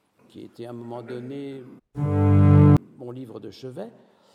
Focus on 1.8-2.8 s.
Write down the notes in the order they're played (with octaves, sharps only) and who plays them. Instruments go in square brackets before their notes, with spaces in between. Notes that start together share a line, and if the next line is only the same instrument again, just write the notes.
[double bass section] G2 D3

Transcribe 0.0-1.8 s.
qui était à un moment donné